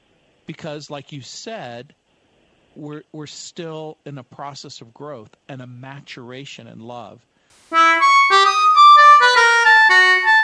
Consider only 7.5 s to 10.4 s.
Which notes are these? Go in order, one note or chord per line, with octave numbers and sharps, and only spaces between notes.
E4
C#6
G4
D#6
D6
D5
B4
A#4
A5
F#4
A5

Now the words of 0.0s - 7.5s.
Because like you said, we're we're still in a process of growth and a maturation in love.